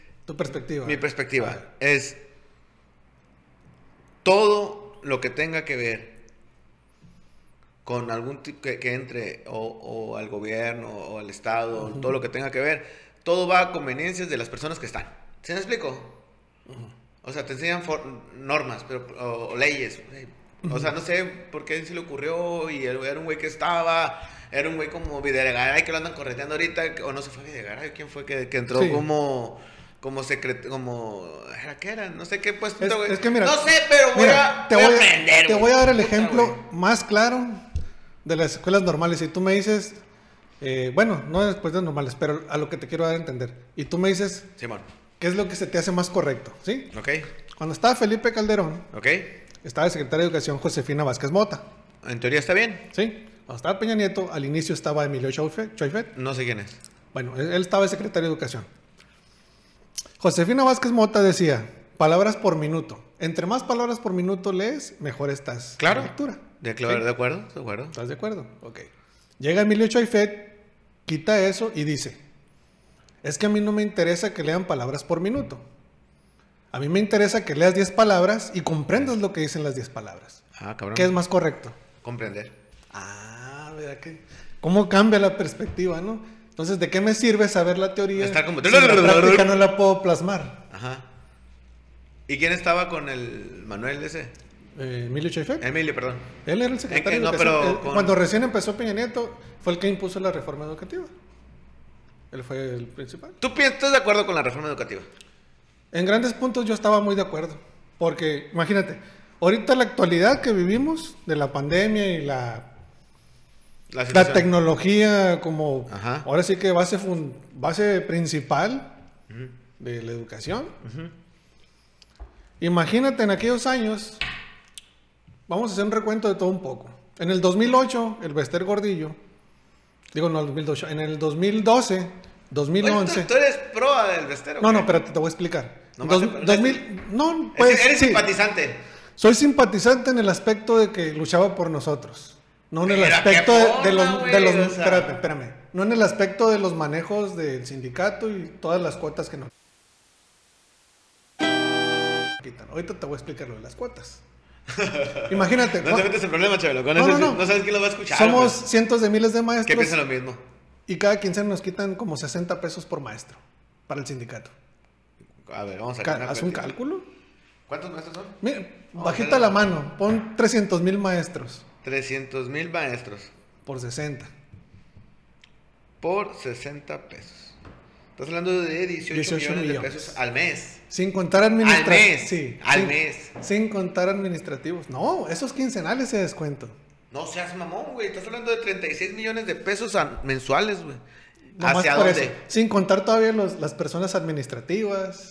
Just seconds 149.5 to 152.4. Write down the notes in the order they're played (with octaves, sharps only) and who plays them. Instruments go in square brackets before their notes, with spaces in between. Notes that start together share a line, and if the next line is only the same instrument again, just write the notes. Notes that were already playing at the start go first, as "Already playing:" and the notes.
[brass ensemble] B2 E3 G4 [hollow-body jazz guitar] D#4 E5 [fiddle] G5